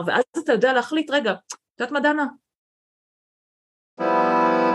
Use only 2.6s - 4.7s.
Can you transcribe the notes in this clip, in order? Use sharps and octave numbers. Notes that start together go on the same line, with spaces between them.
F3 G3 B3 E4